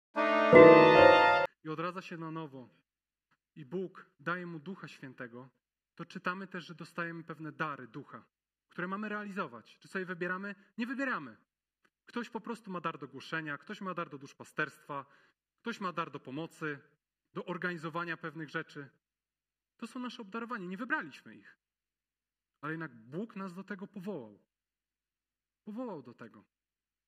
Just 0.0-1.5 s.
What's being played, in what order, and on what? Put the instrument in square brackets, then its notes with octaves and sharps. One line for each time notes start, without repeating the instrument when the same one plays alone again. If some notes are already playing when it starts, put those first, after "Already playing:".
[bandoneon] A3 D4 [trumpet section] D#4
[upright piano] D#3 E4 [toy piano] F#4 B4 [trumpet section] D#5 A5 A#5
[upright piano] C5 C#5 [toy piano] E5 [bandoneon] F5